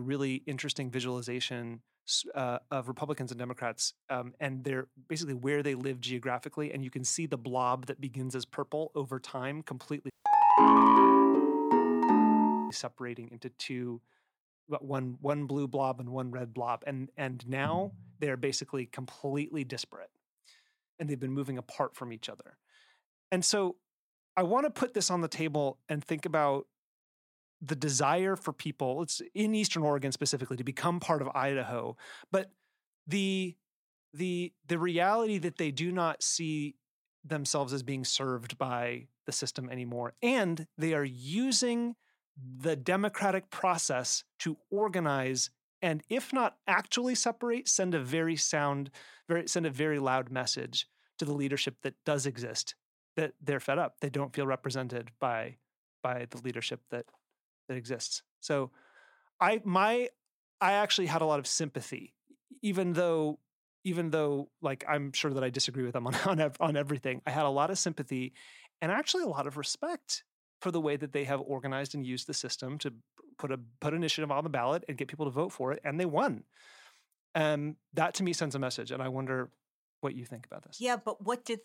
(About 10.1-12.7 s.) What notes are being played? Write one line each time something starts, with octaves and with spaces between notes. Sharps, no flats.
G#5
A5
A#5
B5
A3 C#4 E4 G#4 C6
C#6
D6
A#5
B5
C#4 E4 G4 A#5
D4 F#4 A4
B3 E4 G#4 A#5
A#5
A3 D4 F#4 A5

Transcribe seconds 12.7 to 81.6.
separating into two one one blue blob and one red blob and and now they're basically completely disparate and they've been moving apart from each other. And so i want to put this on the table and think about the desire for people it's in eastern oregon specifically to become part of idaho but the the the reality that they do not see themselves as being served by the system anymore and they are using the democratic process to organize and if not actually separate send a very sound very send a very loud message to the leadership that does exist that they're fed up they don't feel represented by by the leadership that that exists. So i my i actually had a lot of sympathy even though even though like i'm sure that i disagree with them on on, on everything i had a lot of sympathy and actually a lot of respect for the way that they have organized and used the system to put a put initiative on the ballot and get people to vote for it, and they won. And that to me sends a message, and I wonder what you think about this. Yeah, but what did